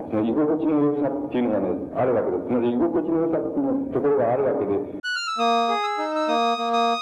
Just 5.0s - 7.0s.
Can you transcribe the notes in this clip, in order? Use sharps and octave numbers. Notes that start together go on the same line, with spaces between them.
F#6
F6
E6
A#3 D#6
G#4
E6
D#4
E6
A#3 D#6
A#3
D#6